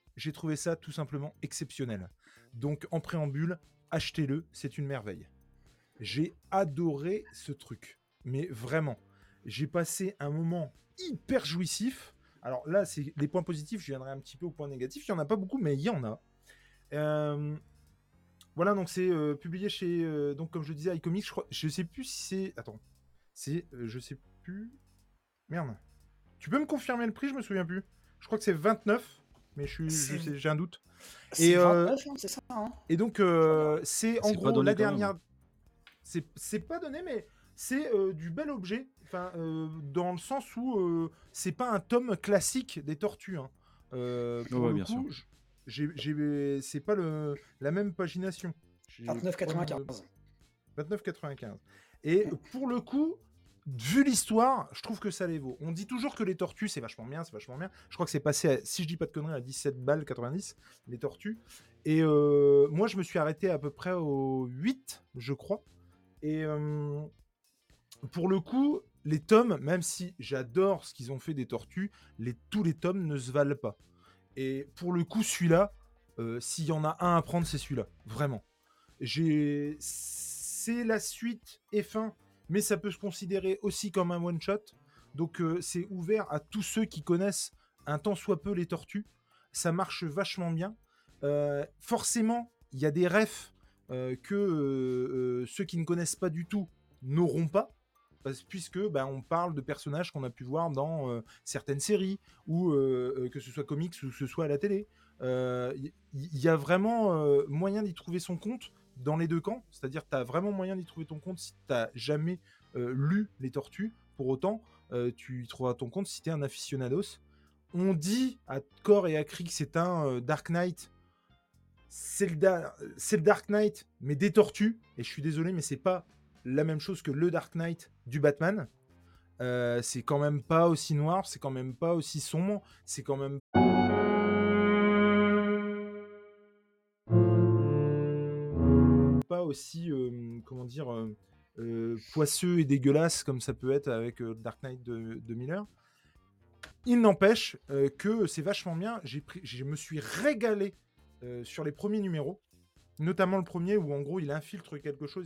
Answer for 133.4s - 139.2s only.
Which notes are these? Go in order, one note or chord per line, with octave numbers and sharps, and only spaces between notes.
G1 F#3 F#5 G#5
G#3
A2 F3
D3
E2 C#3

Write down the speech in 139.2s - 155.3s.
pas aussi, comment dire, euh, poisseux et dégueulasse comme ça peut être avec euh, Dark Knight de, Miller. Il n'empêche euh, que c'est vachement bien. J'ai pris, je me suis régalé sur les premiers numéros, notamment le premier où en gros il infiltre quelque chose.